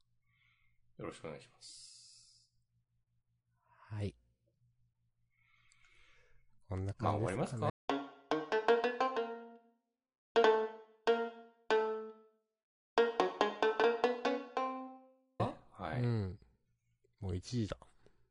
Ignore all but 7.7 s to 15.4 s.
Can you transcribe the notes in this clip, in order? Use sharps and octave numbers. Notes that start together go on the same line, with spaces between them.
C#3
D#3
A3
A#3
B3
C4
A#3
A#3
A3
A#3
A3
A#3
F#3
G#3
A3
A3
A#3
B3
B3 C#4
C4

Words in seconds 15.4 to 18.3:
ね。かはい。うん。もう1時だ。